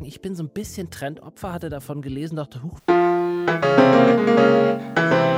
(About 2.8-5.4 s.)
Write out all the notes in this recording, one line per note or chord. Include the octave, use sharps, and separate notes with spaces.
F3 F4
E3 E4
C#3 C#4
C3 C4
A#3
A#3
G#3
A#3
C#3 C#4
E3 E4
C3 C4